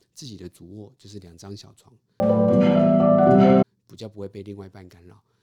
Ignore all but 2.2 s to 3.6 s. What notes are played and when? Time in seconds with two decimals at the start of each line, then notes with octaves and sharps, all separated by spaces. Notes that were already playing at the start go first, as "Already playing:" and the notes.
Already playing: A2 F#3 A3 C5 D5 G5
2.29 B4
2.48 E3 G3 B3 D5
2.75 E5
3.00 D5
3.18 F#5
3.26 C3 G3 C4 E5
3.44 C5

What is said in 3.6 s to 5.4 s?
比较不会被另外一半干扰，